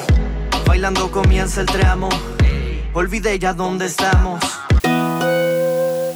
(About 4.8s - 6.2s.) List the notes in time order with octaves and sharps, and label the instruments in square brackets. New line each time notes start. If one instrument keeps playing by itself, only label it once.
[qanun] E3 B3 D#5
[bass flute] C5 [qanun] F#5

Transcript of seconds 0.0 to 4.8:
Bailando comienza el tramo. Olvidé ya dónde estamos.